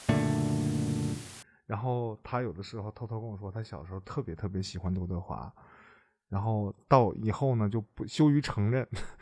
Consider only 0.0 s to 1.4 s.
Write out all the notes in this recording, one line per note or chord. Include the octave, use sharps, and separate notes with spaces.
F#1 A#2 D3 A3